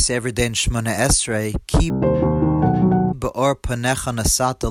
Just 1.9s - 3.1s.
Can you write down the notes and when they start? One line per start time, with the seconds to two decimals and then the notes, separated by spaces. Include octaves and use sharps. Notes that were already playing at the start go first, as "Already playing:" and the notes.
Already playing: C2
2.02 D#2 C5
2.22 D#2
2.42 D#3
2.62 B1 F#5
2.82 F#3
2.91 F#5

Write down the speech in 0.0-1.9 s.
say every day in Shemona Esrei, Ki